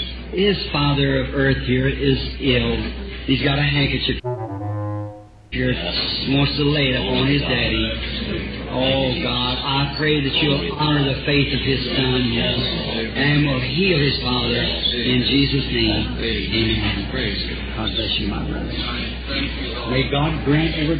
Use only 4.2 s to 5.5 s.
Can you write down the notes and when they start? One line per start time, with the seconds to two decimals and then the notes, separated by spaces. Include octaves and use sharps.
4.24 B2
4.36 A2
4.47 G2
4.58 G#2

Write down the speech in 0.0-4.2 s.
is Father of earth here is ill. He's got a handkerchief